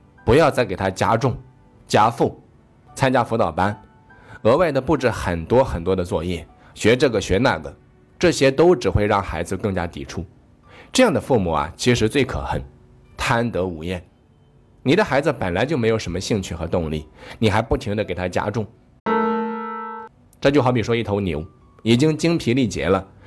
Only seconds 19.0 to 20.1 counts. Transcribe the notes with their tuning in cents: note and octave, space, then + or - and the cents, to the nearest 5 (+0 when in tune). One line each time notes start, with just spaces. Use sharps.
A3 +0 A#4 +0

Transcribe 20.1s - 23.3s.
这就好比说一头牛已经精疲力竭了。